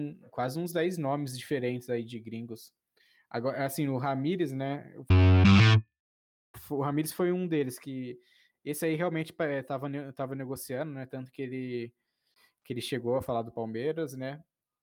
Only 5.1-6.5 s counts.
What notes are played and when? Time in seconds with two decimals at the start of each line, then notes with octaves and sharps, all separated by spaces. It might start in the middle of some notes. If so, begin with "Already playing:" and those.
Already playing: F#2
5.45 G2
5.58 A2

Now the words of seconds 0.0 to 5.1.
quase uns 10 nomes diferentes aí de gringos Agora, assim, o Ramires, né?